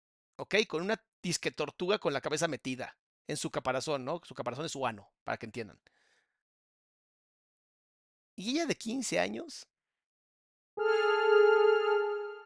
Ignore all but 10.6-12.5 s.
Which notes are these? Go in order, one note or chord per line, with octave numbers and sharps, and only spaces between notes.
G#4 A4 F6